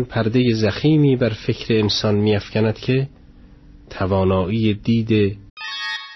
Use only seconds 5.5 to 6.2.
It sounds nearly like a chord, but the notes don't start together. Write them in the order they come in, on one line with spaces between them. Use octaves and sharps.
D#6 A5 A#6 C#6 G#6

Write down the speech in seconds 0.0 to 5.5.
پرده زخیمی بر فکر انسان میافکند که توانایی دید